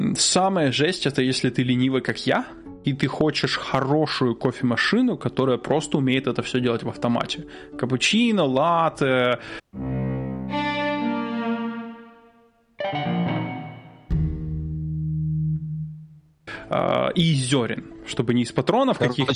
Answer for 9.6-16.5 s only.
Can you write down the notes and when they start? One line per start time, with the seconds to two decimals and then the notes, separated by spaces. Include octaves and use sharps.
9.74 C2
10.51 D4
11.00 A#3
12.80 D5 G5
12.93 D3 F#5
13.05 F3 A#3
13.25 A#2 D#3 C4 D#4 C5 F#5
14.11 D#2 D#3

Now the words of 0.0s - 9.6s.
самая жесть это если ты ленивый, как я, и ты хочешь хорошую кофемашину, которая просто умеет это все делать в автомате. Капучино, латте